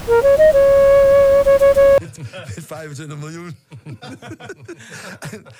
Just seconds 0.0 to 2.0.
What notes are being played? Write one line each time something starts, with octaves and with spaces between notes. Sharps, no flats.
A#4
C#5
D#5
C#5
C#5
C#5
C#5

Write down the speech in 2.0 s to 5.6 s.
Met, 25 miljoen. en,